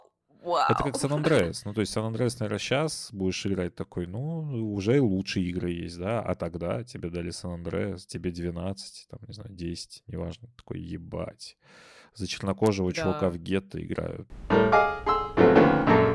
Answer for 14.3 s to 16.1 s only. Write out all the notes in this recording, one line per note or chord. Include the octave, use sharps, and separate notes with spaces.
A2 G3 A#4
G#4 D#5 F5 G#5 D6 F6
G#4 C6 E6
G#2 C3 F3 F#3 A3 B3
D2 D#3 F3 A#3 B3 C#4
A#1 F#2 G#3 A#3 A4 A#5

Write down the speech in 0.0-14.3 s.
Вау! Это как Сан Андреас. Ну, то есть Сан Андреас, наверное, сейчас будешь играть такой, ну, уже и лучшие игры есть, да, а тогда тебе дали Сан Андреас, тебе 12, там, не знаю, 10, неважно, такой, ебать. За чернокожего Да. чувака в гетто играю.